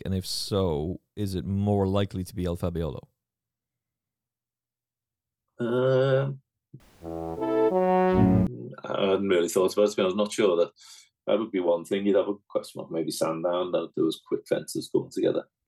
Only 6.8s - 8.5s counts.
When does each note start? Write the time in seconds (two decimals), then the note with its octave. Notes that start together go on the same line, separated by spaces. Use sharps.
7.02 E2
7.37 C3 E4 A4
7.71 F#3
8.13 A#1 F#2 A2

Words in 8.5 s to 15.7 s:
I hadn't really thought about it. I was not sure that that would be one thing. You'd have a question mark, maybe Sandown, that there was quick fences coming together.